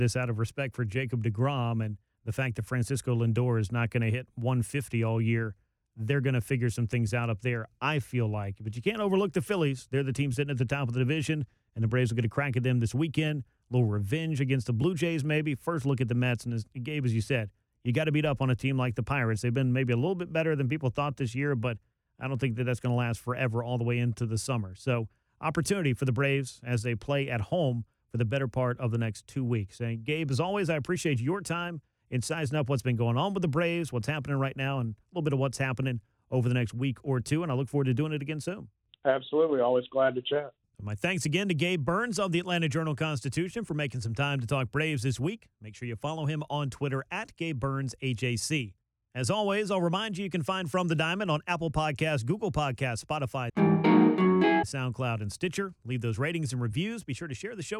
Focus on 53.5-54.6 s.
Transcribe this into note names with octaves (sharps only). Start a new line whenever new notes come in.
G#2 E3 G3
F3 F#3 G#3 A#3 D#4 A#4
F#2 F#3
E4 G#4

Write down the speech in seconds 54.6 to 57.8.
SoundCloud, and Stitcher. Leave those ratings and reviews. Be sure to share the show